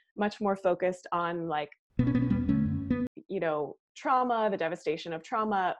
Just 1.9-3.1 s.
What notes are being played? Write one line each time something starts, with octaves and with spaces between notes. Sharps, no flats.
B2 B3
C#4
B2 B3
C#4
E2 G3 B3
D3 A3 C#4
F#2
B3